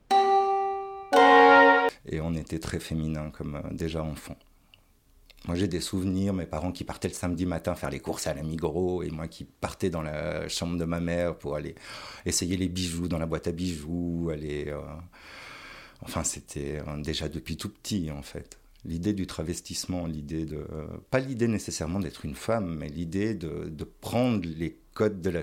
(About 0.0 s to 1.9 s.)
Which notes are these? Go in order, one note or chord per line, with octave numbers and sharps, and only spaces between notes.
G4
C#4 A#4 C5 F#5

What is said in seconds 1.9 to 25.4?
on était très féminins comme euh, déjà enfant. Moi j'ai des souvenirs, mes parents qui partaient le samedi matin faire les courses à la Migros et moi qui partais dans la chambre de ma mère pour aller essayer les bijoux dans la boîte à bijoux, aller. Enfin c'était déjà depuis tout petit en fait l'idée du travestissement, l'idée de pas l'idée nécessairement d'être une femme, mais l'idée de, de, prendre les codes de la